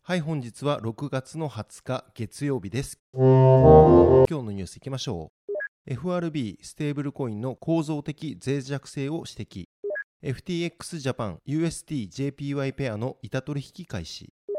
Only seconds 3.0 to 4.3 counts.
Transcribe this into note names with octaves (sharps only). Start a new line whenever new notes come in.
C3
D#2 D#3
F2 F3
C3